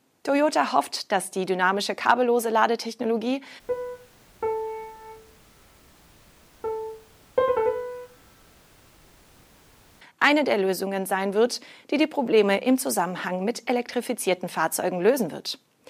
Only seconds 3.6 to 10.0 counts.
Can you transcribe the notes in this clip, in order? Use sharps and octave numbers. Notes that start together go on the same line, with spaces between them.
B4
A4
A4
C5
B4
A4
B4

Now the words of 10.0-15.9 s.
eine der Lösungen sein wird, die die Probleme im Zusammenhang mit elektrifizierten Fahrzeugen lösen wird.